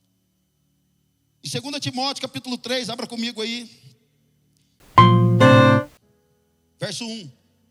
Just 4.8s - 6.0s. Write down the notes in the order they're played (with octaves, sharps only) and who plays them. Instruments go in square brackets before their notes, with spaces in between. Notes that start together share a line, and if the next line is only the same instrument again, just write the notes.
[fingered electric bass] A#2 F#3 [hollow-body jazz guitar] F3 [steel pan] C6
[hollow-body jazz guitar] A2 C3 [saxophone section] D4 C5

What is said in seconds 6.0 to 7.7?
verso 1.